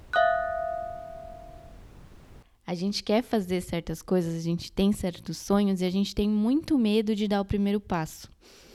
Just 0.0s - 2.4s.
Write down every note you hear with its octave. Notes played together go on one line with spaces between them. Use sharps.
E5 F5 D#6 F#6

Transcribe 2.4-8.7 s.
a gente quer fazer certas coisas, a gente tem certos sonhos e a gente tem muito medo de dar o primeiro passo.